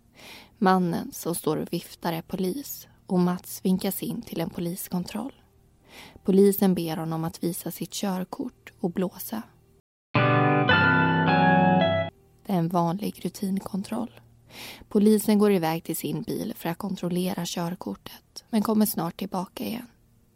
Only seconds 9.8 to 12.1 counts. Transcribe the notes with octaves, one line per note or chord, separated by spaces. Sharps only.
B2 D3 G3 B3
G2 E3 B4 A5 F6
F#3 G#5
E5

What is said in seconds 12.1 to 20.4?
Det är en vanlig rutinkontroll. Polisen går iväg till sin bil för att kontrollera körkortet men kommer snart tillbaka igen.